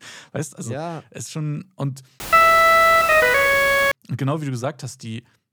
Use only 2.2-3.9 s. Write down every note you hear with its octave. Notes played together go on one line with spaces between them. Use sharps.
E5
D#5
B4
C#5